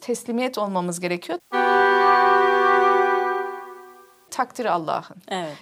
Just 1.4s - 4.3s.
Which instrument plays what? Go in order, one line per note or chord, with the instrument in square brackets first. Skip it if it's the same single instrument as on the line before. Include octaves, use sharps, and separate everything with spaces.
[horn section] B3 F#4 G4